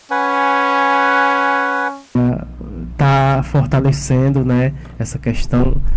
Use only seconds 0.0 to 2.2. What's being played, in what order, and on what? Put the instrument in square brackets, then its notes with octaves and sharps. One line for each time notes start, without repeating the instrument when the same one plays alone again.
[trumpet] C#4 [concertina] B4 F#5 G#5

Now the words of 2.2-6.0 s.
está é, fortalecendo né, essa questão